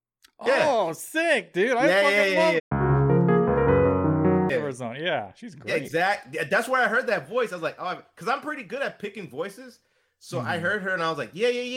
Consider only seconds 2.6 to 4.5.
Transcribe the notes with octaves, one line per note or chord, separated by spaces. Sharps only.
C#2
F#4
C#3
F3 A#4
A#3 G#4
C#2 B4
A#4
F#2 B4
F#2
D#3
F#3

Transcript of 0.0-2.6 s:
Yeah. Oh, sick, dude! I Yeah, fucking yeah, yeah, love yeah.